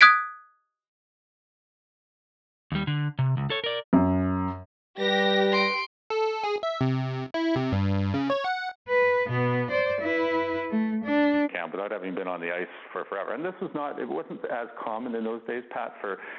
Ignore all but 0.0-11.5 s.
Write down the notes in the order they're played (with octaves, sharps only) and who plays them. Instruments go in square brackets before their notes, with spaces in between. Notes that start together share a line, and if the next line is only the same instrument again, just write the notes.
[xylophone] D#6 F#6 G#6 B6 D7
[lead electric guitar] D#2 G3
D3
C3
C#2
A4 C#5
A#4 D5
[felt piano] F#2
[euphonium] G3 [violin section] G4 A#6 [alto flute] B4
[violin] C6 D7
[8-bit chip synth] A4
G#4
E5
C3
E4
C3
G2
C#3
C#5
F#5
[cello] B4
B2 B3
C5 D5
E4 B4
A3
D4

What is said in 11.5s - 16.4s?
camp without having been on the ice for forever. And this was not, it wasn't as common in those days, Pat, for,